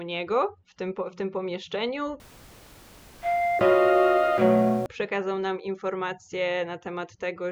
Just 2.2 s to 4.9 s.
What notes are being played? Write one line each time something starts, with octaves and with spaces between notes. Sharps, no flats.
F5
C#4 F4 F#4 B4 D#5 F5
B2 F#3 A3